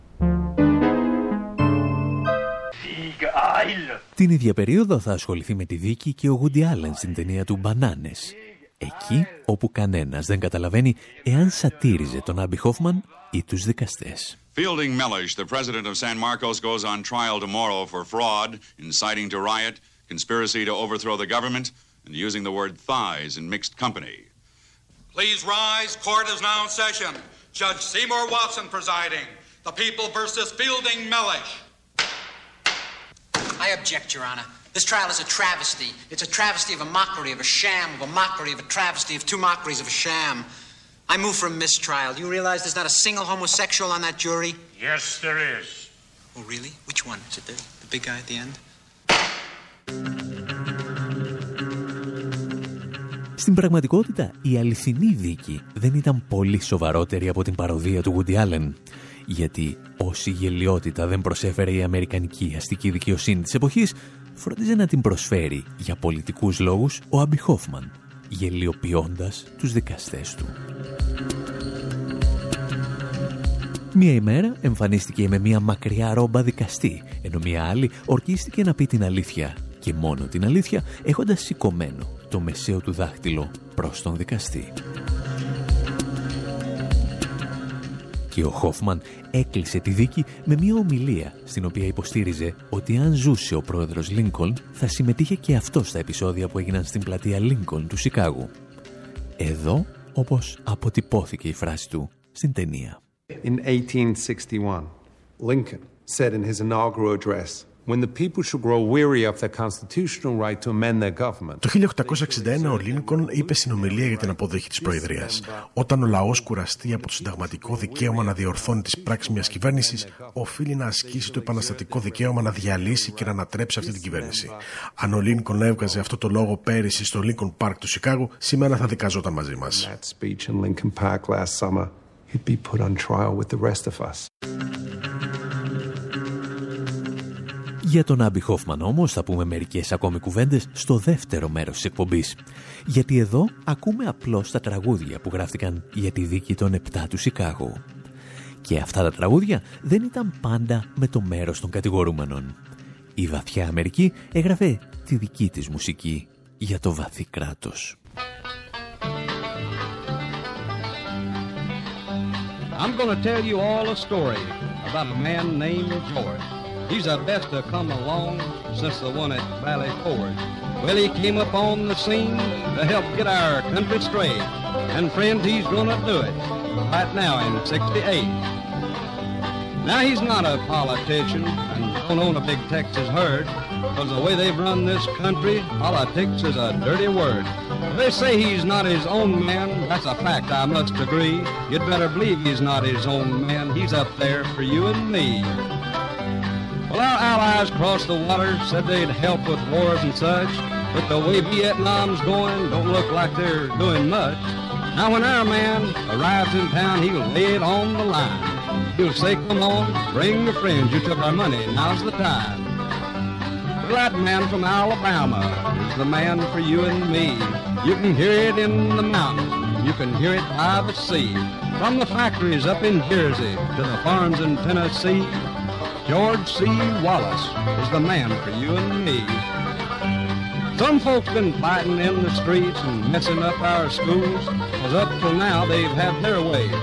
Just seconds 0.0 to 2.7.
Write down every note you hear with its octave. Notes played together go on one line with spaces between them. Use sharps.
D2 F3
E2 D#3 G#3 D4 B4
B3 D#4 E4 G#4 C5
G#3
G2 C#3 A3 D4 C6 E7
C5 E5 D#6 G6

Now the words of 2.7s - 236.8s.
Sieg Eil! Την ίδια περίοδο θα ασχοληθεί με τη δίκη και ο Γούντι Άλεν στην ταινία του «Μπανάνες». Εκεί όπου κανένας δεν καταλαβαίνει εάν σατήριζε τον Άμπι Χόφμαν ή τους δικαστές. Fielding Mellish, the president of San Marcos, goes on trial tomorrow for fraud, inciting to riot, conspiracy to overthrow the government, and using the word thighs in mixed company. Please rise. Court is now in session. Judge Seymour Watson presiding. The people versus Fielding Mellish. I object, Your Honor. This trial is a travesty. It's a travesty of a mockery, of a sham, of a mockery, of a travesty, of two mockeries, of a sham. I move for a mistrial. Do you realize there's not a single homosexual on that jury? Yes, there is. Oh, really? Which one? Is it the, the big guy at the end? Στην πραγματικότητα, η αληθινή δίκη δεν ήταν πολύ σοβαρότερη από την παροδία του Woody Allen, γιατί όση γελιότητα δεν προσέφερε η Αμερικανική αστική δικαιοσύνη της εποχής, φρόντιζε να την προσφέρει για πολιτικούς λόγους ο Άμπι Χόφμαν, γελιοποιώντας τους δικαστές του. Μία ημέρα εμφανίστηκε με μία μακριά ρόμπα δικαστή, ενώ μία άλλη ορκίστηκε να πει την αλήθεια και μόνο την αλήθεια έχοντας σηκωμένο το μεσαίο του δάχτυλο προς τον δικαστή. Και ο Χόφμαν έκλεισε τη δίκη με μια ομιλία στην οποία υποστήριζε ότι αν ζούσε ο πρόεδρος Λίνκολν θα συμμετείχε και αυτός στα επεισόδια που έγιναν στην πλατεία Λίνκολν του Σικάγου. Εδώ όπως αποτυπώθηκε η φράση του στην ταινία. In 1861, Lincoln said in his inaugural address, When the people should grow weary of their constitutional right to amend their government. Το 1861 ο Λίνκον είπε στην ομιλία για την αποδοχή της Προεδρίας «Όταν ο λαός κουραστεί από το συνταγματικό δικαίωμα να διορθώνει τις πράξεις μιας κυβέρνησης, οφείλει να ασκήσει το επαναστατικό δικαίωμα να διαλύσει και να ανατρέψει αυτή την κυβέρνηση. Αν ο Λίνκον έβγαζε αυτό το λόγο πέρυσι στο Λίνκον Πάρκ του Σικάγου, σήμερα θα δικαζόταν μαζί μας. That speech in Lincoln Park last summer, he'd be put on trial with the rest of us. Για τον Άμπι Χόφμαν όμως θα πούμε μερικές ακόμη κουβέντες στο δεύτερο μέρος της εκπομπής. Γιατί εδώ ακούμε απλώς τα τραγούδια που γράφτηκαν για τη δίκη των επτά του Σικάγου. Και αυτά τα τραγούδια δεν ήταν πάντα με το μέρος των κατηγορούμενων. Η βαθιά Αμερική έγραφε τη δική της μουσική για το βαθύ κράτος. I'm going to tell you all a story about a man named George. He's the best to come along since the one at Valley Forge. Well, he came up on the scene to help get our country straight. And friends, he's gonna do it right now in 68. Now he's not a politician and don't own a big Texas herd. Because the way they've run this country, politics is a dirty word. They say he's not his own man. That's a fact, I must agree. You'd better believe he's not his own man. He's up there for you and me. Well, our allies across the water said they'd help with wars and such, but the way Vietnam's going don't look like they're doing much. Now, when our man arrives in town, he'll lay it on the line. He'll say, come on, bring your friends, you took our money, now's the time. Well, that man from Alabama is the man for you and me. You can hear it in the mountains, you can hear it by the sea. From the factories up in Jersey to the farms in Tennessee, George C. Wallace is the man for you and me. Some folks been fighting in the streets and messing up our schools, cause up till now they've had their way,